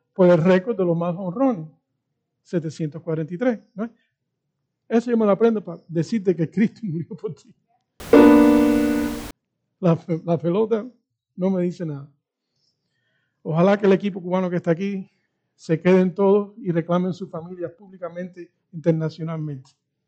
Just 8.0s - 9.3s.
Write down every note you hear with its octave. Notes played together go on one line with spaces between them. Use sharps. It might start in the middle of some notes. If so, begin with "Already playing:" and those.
A#3 B3 D4